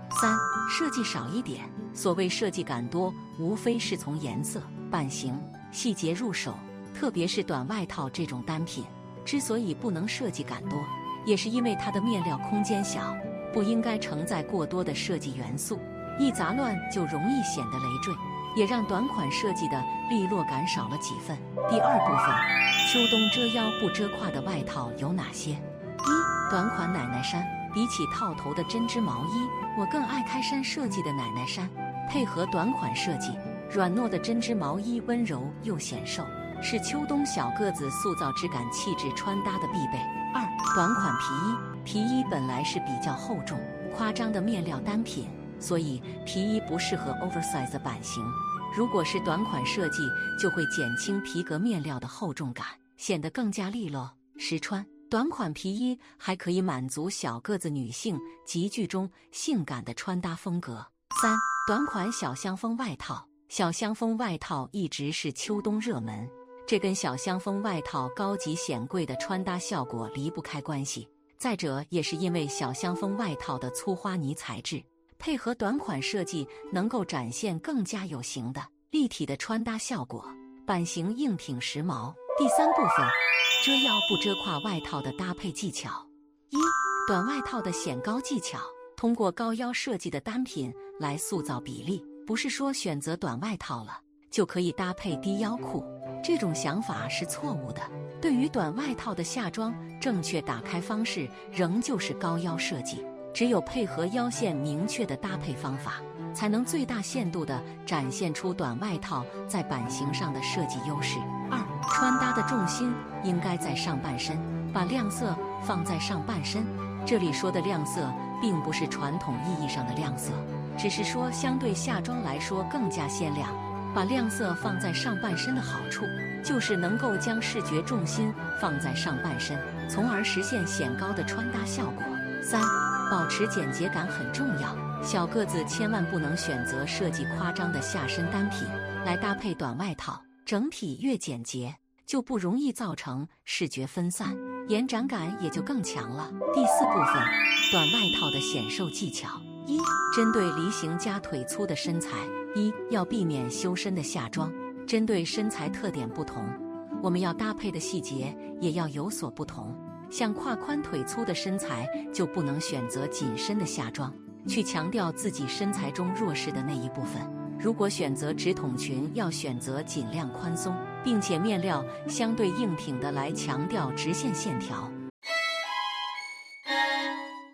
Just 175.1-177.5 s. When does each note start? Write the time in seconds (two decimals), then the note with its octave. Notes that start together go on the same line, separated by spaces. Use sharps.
175.25 E5 B6 C#7
175.65 G#5 B5 C6
176.16 C#7
176.67 C#4 D#4 G#5 A#6 C7
177.02 B5